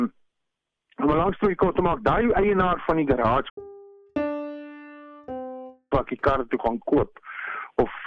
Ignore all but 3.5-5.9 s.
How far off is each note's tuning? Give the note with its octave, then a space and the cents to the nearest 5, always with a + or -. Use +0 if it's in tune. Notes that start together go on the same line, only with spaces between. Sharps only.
G4 +35
D4 +0
C4 -30